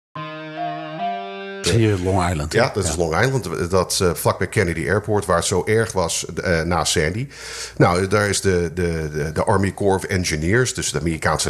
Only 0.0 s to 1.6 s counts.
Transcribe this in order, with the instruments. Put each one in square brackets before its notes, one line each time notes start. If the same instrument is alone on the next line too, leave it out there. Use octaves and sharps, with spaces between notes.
[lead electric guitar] D#3 [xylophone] C6
[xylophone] F5
[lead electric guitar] G3 [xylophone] F5
[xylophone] G6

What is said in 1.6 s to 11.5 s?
is eh, hier Long Island. hè? ja, dat is Long Island. Dat uh, vlakbij Kennedy Airport, waar het zo erg was eh, na Sandy. Nou, daar is de, de, de, de Army Corps of Engineers, dus het Amerikaanse